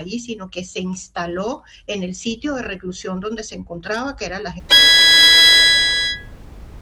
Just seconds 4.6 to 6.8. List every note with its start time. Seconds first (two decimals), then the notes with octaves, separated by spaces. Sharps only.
4.71 G#6 B6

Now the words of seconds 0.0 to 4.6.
sino que se instaló en el sitio de reclusión donde se encontraba, que era la